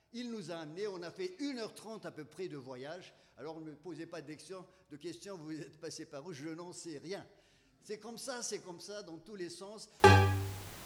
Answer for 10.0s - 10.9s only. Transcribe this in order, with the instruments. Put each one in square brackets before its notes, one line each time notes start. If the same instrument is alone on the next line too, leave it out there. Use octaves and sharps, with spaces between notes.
[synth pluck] G2 G4 G#5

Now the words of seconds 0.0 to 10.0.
Il nous a amenés, on a fait 1h30 à peu près de voyage. Alors ne me posez pas de questions, vous êtes passé par où, je n'en sais rien. C'est comme ça, c'est comme ça dans tous les sens.